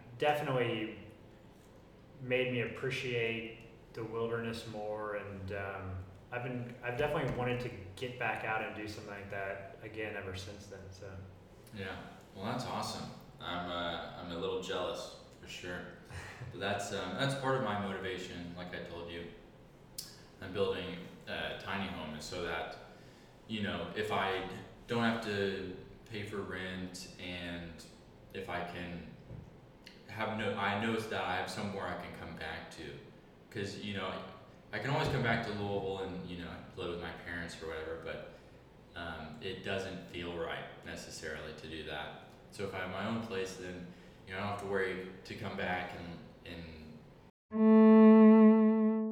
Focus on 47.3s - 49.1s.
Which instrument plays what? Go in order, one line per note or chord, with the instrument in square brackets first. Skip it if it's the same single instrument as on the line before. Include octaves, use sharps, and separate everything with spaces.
[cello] A3